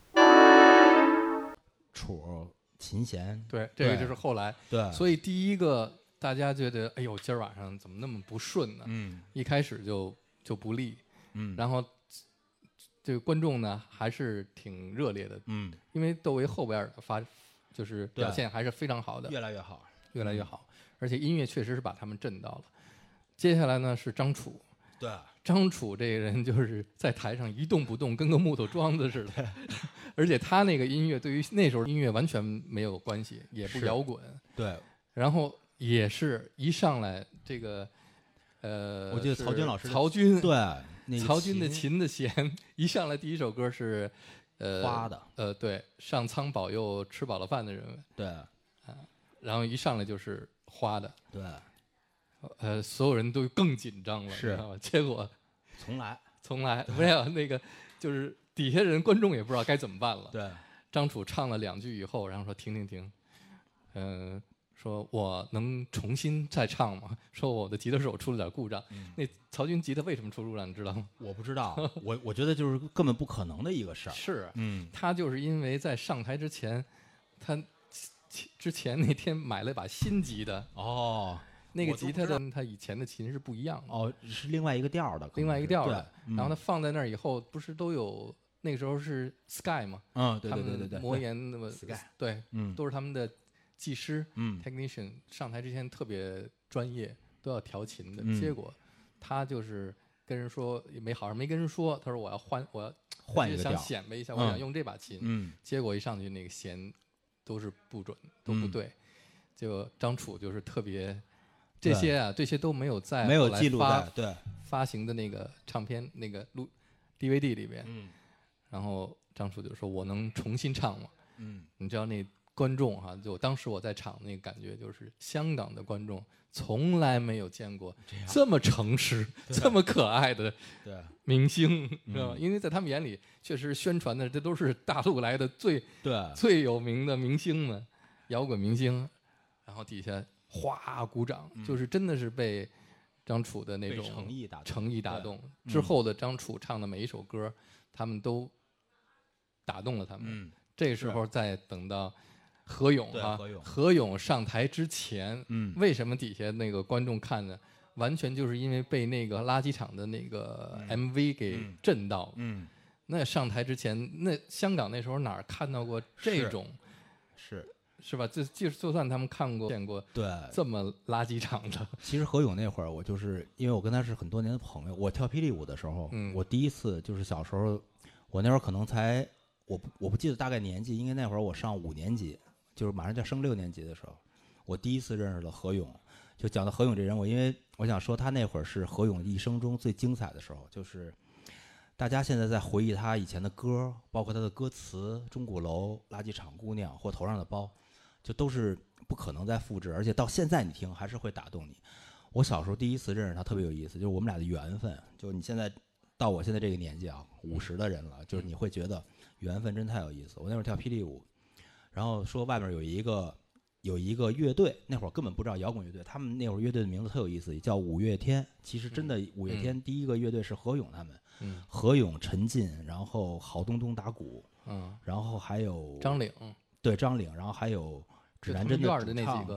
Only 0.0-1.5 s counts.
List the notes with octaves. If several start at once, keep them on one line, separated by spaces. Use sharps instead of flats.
C#4 D#4 E4 F#4 A4 D5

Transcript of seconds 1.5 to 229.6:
楚、琴弦，对，这个就是后来，对，所以第一个大家觉得，哎呦，今儿晚上怎么那么不顺呢？嗯。一开始就就不利，嗯。然后这个观众呢还是挺热烈的，嗯，因为窦唯后边的发就是表现还是非常好的，越来越好。越来越好，而且音乐确实是把他们震到了。接下来呢是张楚，对，张楚这个人就是在台上一动不动，跟个木头桩子似的，而且他那个音乐对于那时候音乐完全没有关系，也不是。摇滚，对，然后也是一上来这个，呃，我记得曹军老师曹军对，那个曹军的琴琴的弦，一上来第一首歌是，呃，花的，呃，对，上苍保佑吃饱了饭的人们，对。然后一上来就是花的，对，呃，所有人都更紧张了，是。知道吗？结果从来 从来没有那个，就是底下人观众也不知道该怎么办了。对。张楚唱了两句以后，然后说停停停，嗯、说我能重新再唱吗？说我的吉他手出了点故障。嗯。那曹军吉他为什么出故障，你知道吗？我不知道，我我觉得就是根本不可能的一个事儿。是，嗯，他就是因为在上台之前，他之之前那天买了一把新吉他，哦。那个吉他我都不知道。的他以前的琴是不一样的。哦，是另外一个调的，另外一个调的，对然后他放在那儿以后，不是都有那个时候是 Sky 嘛，嗯，对他对对对。对，魔岩那么 Sky 对，嗯。都是他们的 技师，嗯，technician 上台之前特别专业，都要调琴的。嗯结果他就是跟人说也没好像没跟人说，他说我要换，我要换一个调儿显摆一下，嗯我想用这把琴。嗯结果一上去那个弦都是不准，都不嗯对。结果张楚就是特别。这些啊，这些都没有在没有记录发在对，发行的那个唱片那个录 DVD 里边，嗯 然后张楚就说：“我能重新唱吗嗯？”你知道那观众哈、就当时我在场那个感觉就是，香港的观众从来没有见过这么诚实、这么可爱的明星，知道吧？因为在他们眼里，确实宣传的这都是大陆来的最对。最有名的明星们，摇滚明星，然后底下哗鼓掌，就是真的是被张楚的那种诚意打动。诚意打动。之后的张楚唱的每一首歌，他们都打动了他们。嗯。这时候再等到何勇啊，对何勇上台之前，嗯为什么底下那个观众看呢？完全就是因为被那个垃圾场的那个 MV 给震到了。嗯那上台之前，那香港那时候哪儿看到过这种是是吧？就就就算他们看过见过对。这么垃圾场的，其实何勇那会儿，我就是因为我跟他是很多年的朋友。我跳霹雳舞的时候，嗯我第一次就是小时候，我那会儿可能才我不我不记得大概年纪，应该那会儿我上五年级，就是马上就要升六年级的时候，我第一次认识了何勇。就讲到何勇这人，我因为我想说他那会儿是何勇一生中最精彩的时候，就是大家现在在回忆他以前的歌，包括他的歌词《钟鼓楼》《垃圾场姑娘》或《头上的包》，就都是不可能再复制，而且到现在你听还是会打动你。我小时候第一次认识他特别有意思，就是我们俩的缘分。就你现在到我现在这个年纪啊，五十的人了，就是你会觉得缘分真太有意思。我那会儿跳霹雳舞，然后说外面有一个有一个乐队，那会儿根本不知道摇滚乐队，他们那会儿乐队的名字特有意思，叫五月天。其实真的五月天第一个乐队是何勇他们，嗯。何勇、陈进，然后郝东东打鼓，嗯，然后还有张岭对张岭，然后还有指南针就他们院儿主唱的那几个。